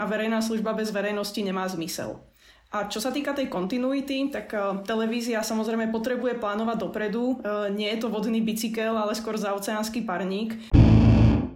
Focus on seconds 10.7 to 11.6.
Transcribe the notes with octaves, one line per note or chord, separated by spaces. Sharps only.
A#1 E2 A2 D4